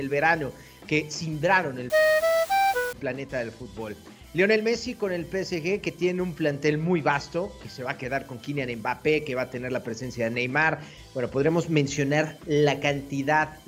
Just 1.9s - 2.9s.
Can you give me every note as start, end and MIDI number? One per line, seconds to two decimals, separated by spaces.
1.92 2.18 75
2.22 2.43 76
2.50 2.73 79
2.75 2.89 71